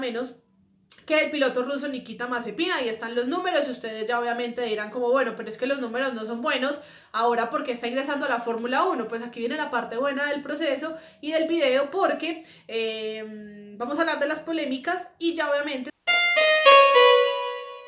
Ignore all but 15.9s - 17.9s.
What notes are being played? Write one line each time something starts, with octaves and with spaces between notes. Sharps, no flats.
F5
D#5
C#5
B4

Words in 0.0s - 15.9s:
menos que el piloto ruso Nikita Mazepin, ahí están los números ustedes ya obviamente dirán como, bueno, pero es que los números no son buenos, ahora porque está ingresando a la Fórmula 1, pues aquí viene la parte buena del proceso y del video porque em, vamos a hablar de las polémicas y ya obviamente